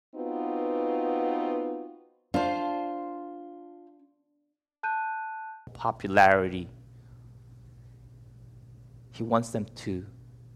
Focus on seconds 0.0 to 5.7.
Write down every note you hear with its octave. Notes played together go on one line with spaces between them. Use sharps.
B3 C4 D#4 F4 F#4 B4
D4 F4 C5
A5 F#6 G6 D#7